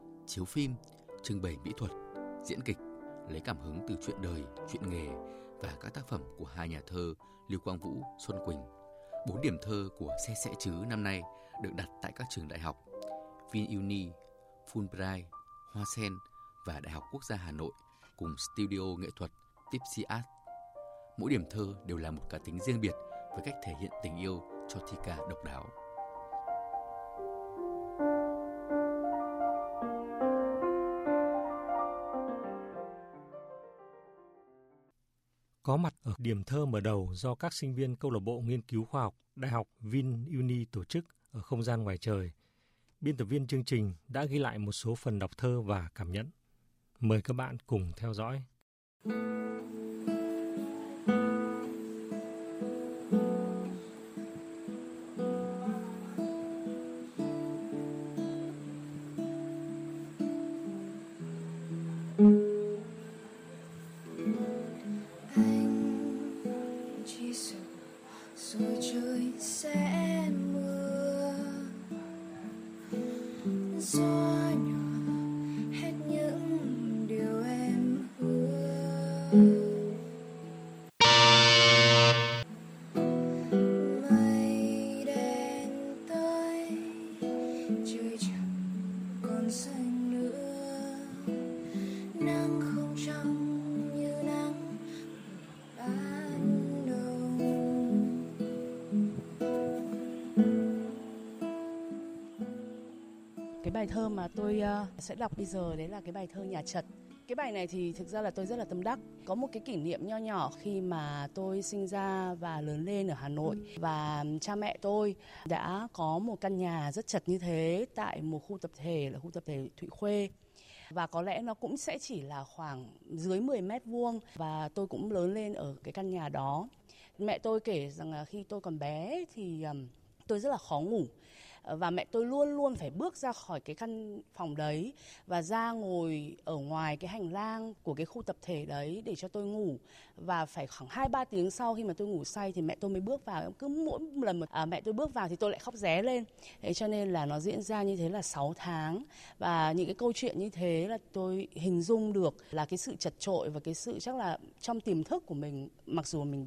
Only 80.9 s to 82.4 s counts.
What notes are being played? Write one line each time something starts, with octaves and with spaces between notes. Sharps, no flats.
A#4 D5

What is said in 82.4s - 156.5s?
Mây đen tới, trời chẳng còn xanh nữa. Nắng không trong mà tôi uh, sẽ đọc bây giờ đấy là cái bài thơ Nhà Trật. Cái bài này thì thực ra là tôi rất là tâm đắc. Có một cái kỷ niệm nho nhỏ khi mà tôi sinh ra và lớn lên ở Hà Nội và cha mẹ tôi đã có một căn nhà rất chật như thế tại một khu tập thể là khu tập thể Thụy Khuê và có lẽ nó cũng sẽ chỉ là khoảng dưới 10 mét vuông và tôi cũng lớn lên ở cái căn nhà đó. Mẹ tôi kể rằng là khi tôi còn bé thì tôi rất là khó ngủ. Ờ, và mẹ tôi luôn luôn phải bước ra khỏi cái căn phòng đấy và ra ngồi ở ngoài cái hành lang của cái khu tập thể đấy để cho tôi ngủ. Và phải khoảng hai ba tiếng sau khi mà tôi ngủ say thì mẹ tôi mới bước vào. Cứ mỗi lần mà à, mẹ tôi bước vào thì tôi lại khóc ré lên. Thế cho nên là nó diễn ra như thế là 6 tháng. Và những cái câu chuyện như thế là tôi hình dung được là cái sự chật trội và cái sự chắc là trong tiềm thức của mình mặc dù mình